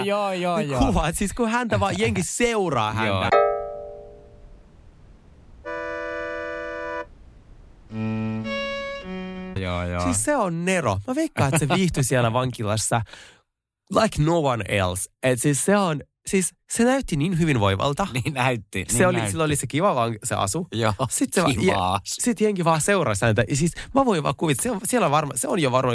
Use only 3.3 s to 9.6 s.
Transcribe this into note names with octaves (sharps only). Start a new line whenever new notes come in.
G#4 A#4 D5 E5 F5 G5
E4 B4 D5
A2
C#5
F#3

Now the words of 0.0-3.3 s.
Joo, joo, joo. Kuvat, siis kun häntä vaan jengi seuraa häntä.